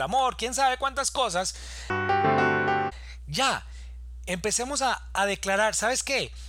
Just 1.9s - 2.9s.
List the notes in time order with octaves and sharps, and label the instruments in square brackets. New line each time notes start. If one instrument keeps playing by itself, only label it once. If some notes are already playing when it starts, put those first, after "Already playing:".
Already playing: [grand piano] G2 F#4
G4
D3 A3 C4
F#4
G4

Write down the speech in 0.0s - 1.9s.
amor, quién sabe cuántas cosas.